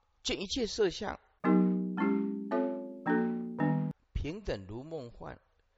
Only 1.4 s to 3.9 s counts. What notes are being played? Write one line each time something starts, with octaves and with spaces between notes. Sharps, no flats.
F#3 B3 D#4 G4 A#4
G#3 C#4 E4 G4
C4 F4 A4 C#5 E5
F3 A#3 D4 F#4 A4
D#3 G3 B3 D4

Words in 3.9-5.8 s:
平等如梦幻，